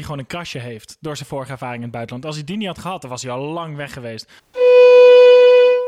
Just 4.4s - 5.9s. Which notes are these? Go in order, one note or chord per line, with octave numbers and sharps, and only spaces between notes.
B4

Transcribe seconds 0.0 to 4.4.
gewoon een krasje heeft door zijn vorige ervaring in het buitenland. Als hij die niet had gehad, dan was hij al lang weg geweest.